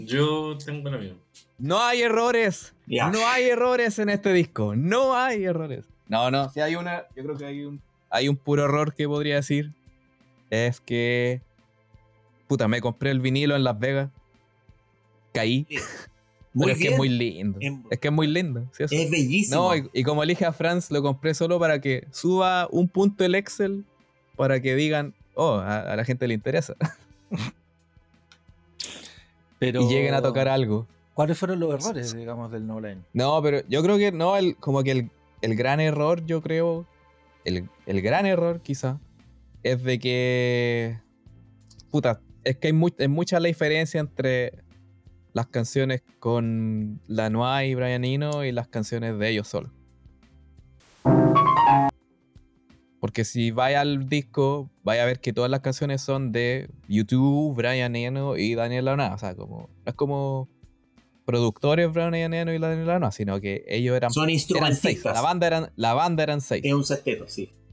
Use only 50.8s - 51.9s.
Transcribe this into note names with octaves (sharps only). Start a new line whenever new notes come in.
C2 C3 D#3 F#3
C#6
C6
A#5
C#3 G#5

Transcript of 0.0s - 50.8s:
Yo tengo la mía. No hay errores. Ya. No hay errores en este disco. No hay errores. No, no. Si hay una, yo creo que hay un, hay un puro error que podría decir. Es que. Puta, me compré el vinilo en Las Vegas. Caí. Sí. Muy Pero es que es muy lindo. Es que es muy lindo. sí. Es bellísimo. No, y, y como elige a Franz, lo compré solo para que suba un punto el Excel para que digan, oh, a, a la gente le interesa. Pero, Y lleguen a tocar algo. ¿Cuáles fueron los errores, digamos, del No Line? No, pero yo creo que no, el, como que el, el gran error, yo creo, el, el gran error quizá, es de que, puta, es que hay es mucha la diferencia entre las canciones con Lanois y Brian Eno y las canciones de ellos solos.